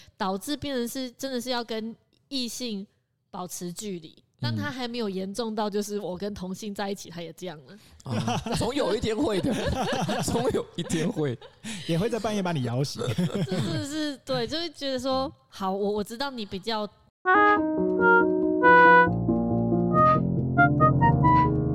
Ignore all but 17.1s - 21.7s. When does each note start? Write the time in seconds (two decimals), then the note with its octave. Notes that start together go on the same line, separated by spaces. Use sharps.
17.27 F#4
17.35 D#4 G#4
17.57 D#4
17.77 F#3
17.99 F#3 A#4
18.20 D#4
18.43 D#4
18.63 F3 B4
18.85 F3
19.07 A#1
19.28 A#2
19.50 A#1
19.72 F3
19.94 F1 D#5
20.15 F1
20.37 F1
20.58 D3 F5
20.81 F1 D#5
21.02 D#2 A#5
21.24 D#3 B5
21.44 G#4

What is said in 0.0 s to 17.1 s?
导致变成是真的是要跟异性保持距离。但他还没有严重到，就是我跟同性在一起，他也这样了。总有一天会的，总有一天会，也会在半夜把你摇醒。是是是，对，就会觉得说，好，我我知道你比较